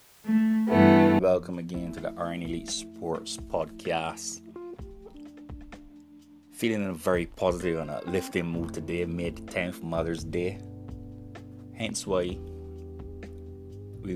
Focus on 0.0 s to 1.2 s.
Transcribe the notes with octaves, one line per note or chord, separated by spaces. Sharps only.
A3
G2 E3 A3 B3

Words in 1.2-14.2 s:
welcome again to the Iron Elite Sports Podcast. Feeling very positive and uplifting mood today, mid 10th Mother's Day. Hence why we'll